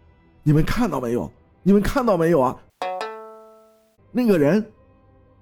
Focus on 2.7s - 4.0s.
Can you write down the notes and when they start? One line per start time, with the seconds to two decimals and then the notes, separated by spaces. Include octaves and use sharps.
2.82 F#3
3.01 A3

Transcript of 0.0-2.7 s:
：“你们看到没有？你们看到没有啊？